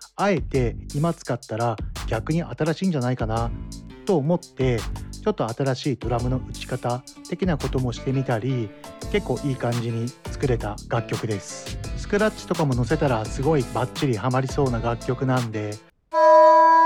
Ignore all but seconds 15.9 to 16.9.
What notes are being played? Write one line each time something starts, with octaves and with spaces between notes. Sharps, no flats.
E4 D#5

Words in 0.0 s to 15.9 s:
あえて今使ったら逆に新しいんじゃないかな。と思ってちょっと新しいドラムの打ち方的なこともしてみたり結構いい感じに作れた楽曲です。スクラッチとかも載せたらすごいバッチリハマりそうな楽曲なんで